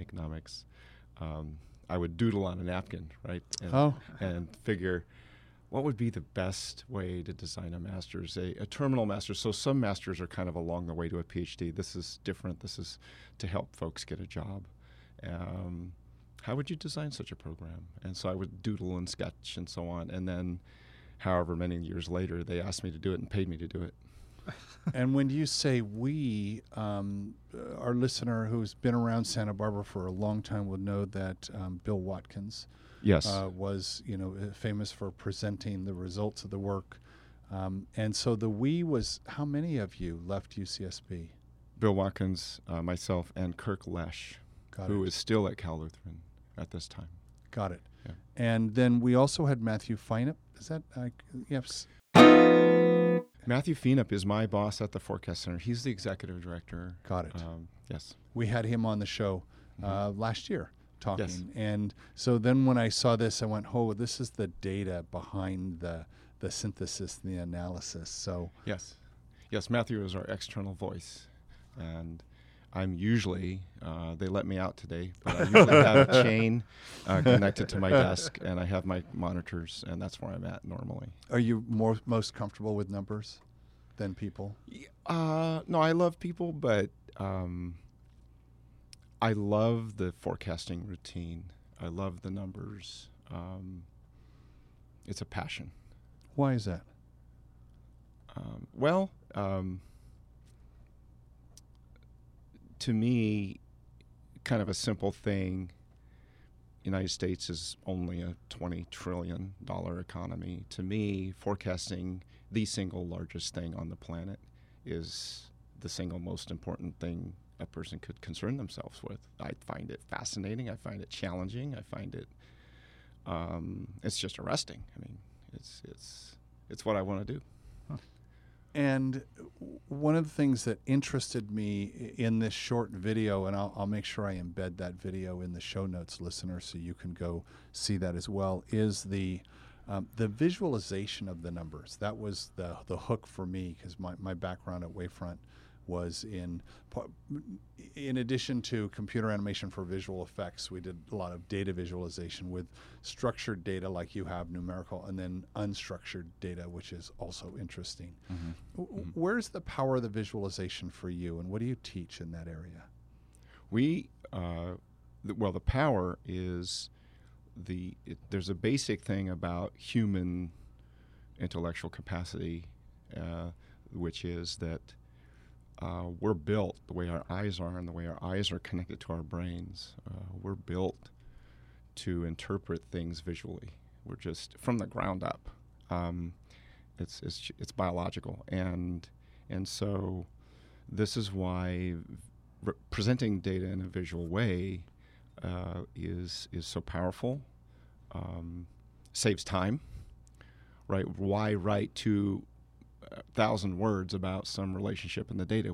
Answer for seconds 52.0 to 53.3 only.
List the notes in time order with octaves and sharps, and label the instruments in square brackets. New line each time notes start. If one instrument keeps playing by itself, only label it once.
[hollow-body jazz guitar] F3 A3 B3 D4 D#4 F4